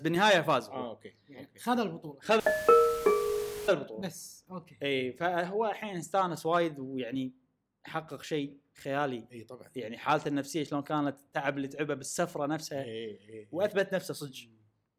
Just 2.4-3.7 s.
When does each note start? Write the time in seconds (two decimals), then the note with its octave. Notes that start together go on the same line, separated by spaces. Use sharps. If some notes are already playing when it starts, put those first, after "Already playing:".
2.46 D#5
2.69 A#4
3.06 G#4